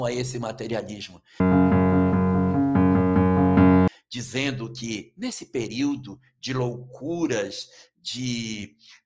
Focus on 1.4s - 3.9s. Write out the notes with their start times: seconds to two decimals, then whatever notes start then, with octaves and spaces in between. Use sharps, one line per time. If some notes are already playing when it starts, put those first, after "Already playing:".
Already playing: F#2
1.51 C#3
1.72 F#2
1.92 C#3
2.13 F#2
2.34 C#3
2.54 C#3
2.75 F#2
2.95 F#2
3.16 F#2
3.37 C#3
3.57 F#2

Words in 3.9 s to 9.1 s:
dizendo que nesse período de loucuras, de,